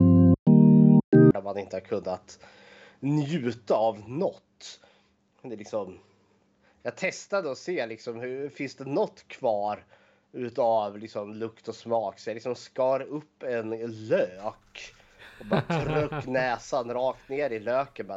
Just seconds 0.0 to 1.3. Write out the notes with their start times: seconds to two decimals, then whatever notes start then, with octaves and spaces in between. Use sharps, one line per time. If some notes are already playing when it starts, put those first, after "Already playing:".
Already playing: G2 F3 C4
0.47 D#3 G3 A#3
1.13 C3 D#3 A#3 D#4 G4